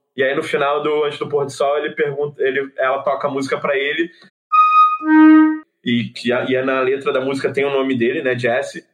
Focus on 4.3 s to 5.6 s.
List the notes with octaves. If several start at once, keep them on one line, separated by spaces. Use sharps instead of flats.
D#6
D#4